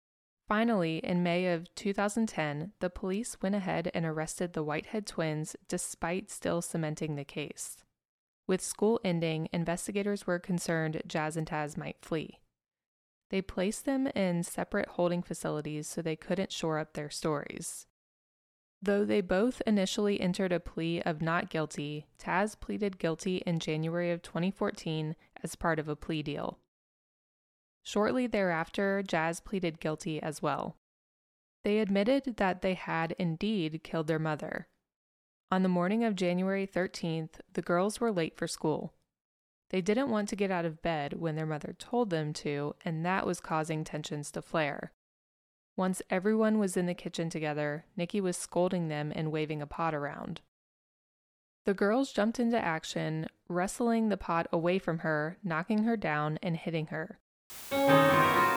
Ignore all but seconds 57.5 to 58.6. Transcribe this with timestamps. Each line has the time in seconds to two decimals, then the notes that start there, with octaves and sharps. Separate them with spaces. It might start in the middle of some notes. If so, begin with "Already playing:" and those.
57.71 C#4 C#5
57.87 D#3 C4 D#4 A4 C#5
58.09 B3 E4 F4
58.22 A#4 E5
58.34 F4 F#4